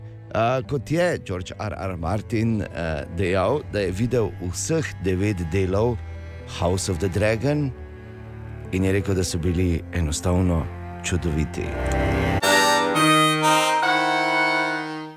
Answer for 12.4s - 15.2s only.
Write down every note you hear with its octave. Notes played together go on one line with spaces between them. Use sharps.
E2 G2 D4 A#5
D#3 D#5
C4 D#4 A#4
D#3 E4 C5 F#5